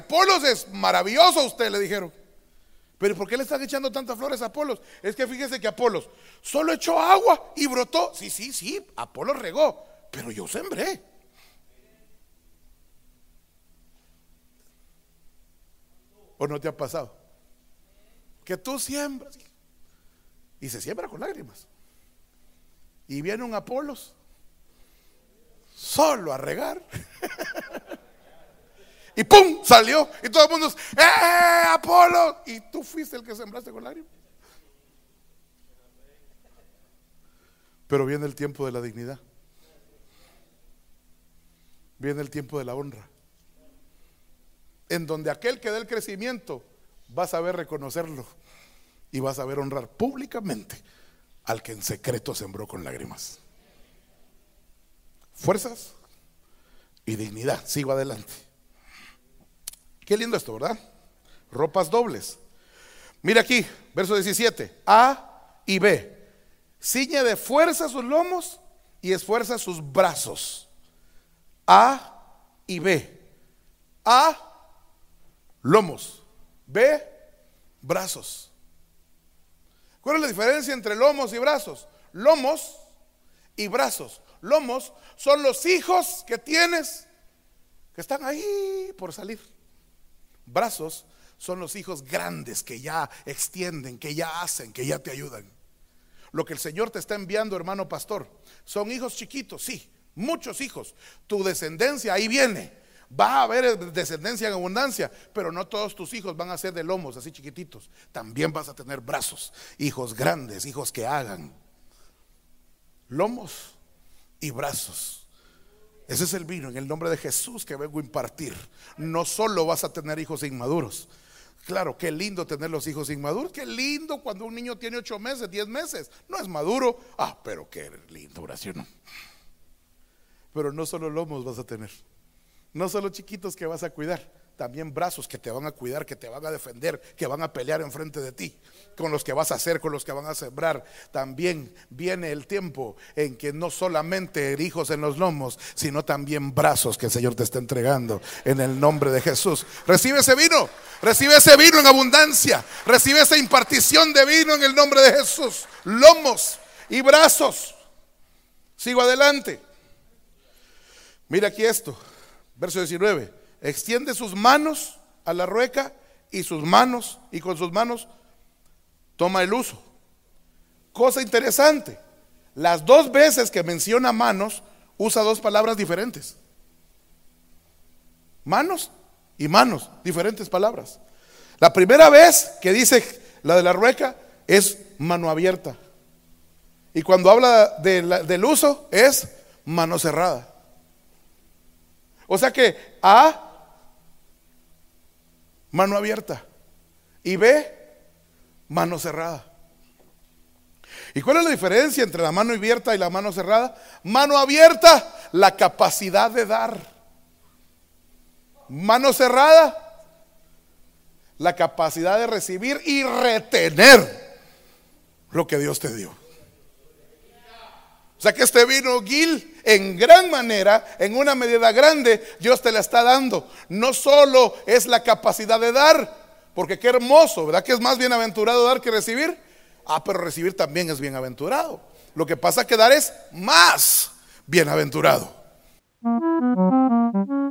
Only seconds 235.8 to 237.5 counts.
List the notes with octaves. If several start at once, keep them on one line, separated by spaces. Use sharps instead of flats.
A#3
E4
B3
F#3
C4
A#3
G3
C#4